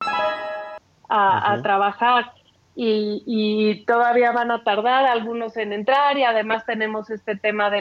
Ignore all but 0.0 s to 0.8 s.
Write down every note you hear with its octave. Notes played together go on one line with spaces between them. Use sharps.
E6
G#5
B5
D#5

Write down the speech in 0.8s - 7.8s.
a, trabajar y, y, todavía van a tardar algunos en entrar y además tenemos este tema de